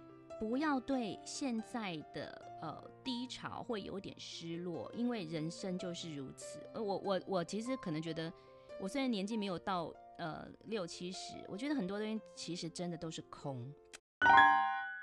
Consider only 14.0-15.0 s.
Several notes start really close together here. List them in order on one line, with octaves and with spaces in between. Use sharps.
F#6 A#5 G5 C6 G#6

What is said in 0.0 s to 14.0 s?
不要对现在的呃低潮会有点失落，因为人生就是如此。呃，我我我其实可能觉得，我虽然年纪没有到呃六七十，我觉得很多东西其实真的都是空。